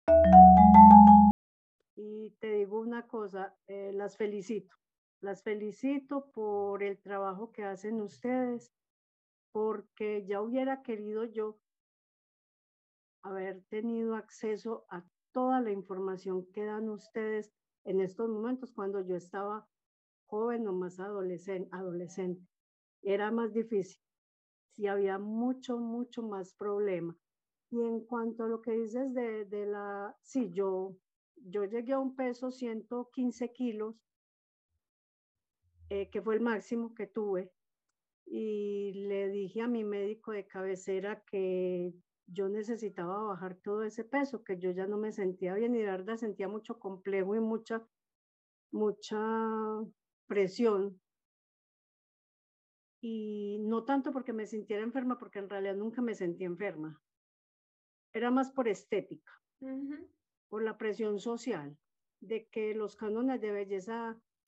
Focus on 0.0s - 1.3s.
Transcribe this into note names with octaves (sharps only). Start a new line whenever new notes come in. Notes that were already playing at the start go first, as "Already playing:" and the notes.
D#2 E5
F#3
F#5
D#2
G#3 G#5
G#3 A5
G#3 G#5
G#5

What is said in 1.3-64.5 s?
y te digo una cosa, eh, las felicito. Las felicito por el trabajo que hacen ustedes, porque ya hubiera querido yo haber tenido acceso a toda la información que dan ustedes en estos momentos cuando yo estaba joven o más adolescente. Era más difícil. Sí, había mucho, mucho más problema. Y en cuanto a lo que dices de, de la, sí, yo, yo llegué a un peso 115 kilos, eh, que fue el máximo que tuve, y le dije a mi médico de cabecera que yo necesitaba bajar todo ese peso, que yo ya no me sentía bien y de verdad sentía mucho complejo y mucha, mucha presión. Y no tanto porque me sintiera enferma, porque en realidad nunca me sentí enferma era más por estética, por la presión social, de que los cánones de belleza,